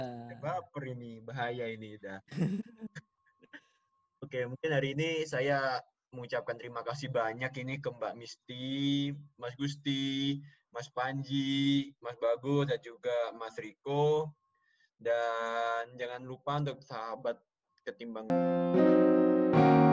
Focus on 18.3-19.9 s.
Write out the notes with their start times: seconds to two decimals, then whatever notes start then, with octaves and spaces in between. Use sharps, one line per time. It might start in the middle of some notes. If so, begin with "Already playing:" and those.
Already playing: F3 C4 F4
18.74 F#3 C4 D#4
19.53 D#3 A#3 C#4 F#4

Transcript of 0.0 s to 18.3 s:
Nah. baper ini bahaya ini dah oke mungkin hari ini saya mengucapkan terima kasih banyak ini ke Mbak Misti, Mas Gusti, Mas Panji, Mas Bagus dan juga Mas Riko dan jangan lupa untuk sahabat ketimbang